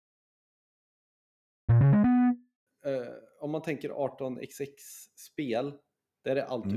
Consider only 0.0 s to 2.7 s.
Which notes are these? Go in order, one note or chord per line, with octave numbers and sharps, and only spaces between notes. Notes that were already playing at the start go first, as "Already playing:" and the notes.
A#2
C#3
G#3
B3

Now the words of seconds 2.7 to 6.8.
Eh, om man tänker 18xx-spel, där är allt Mm.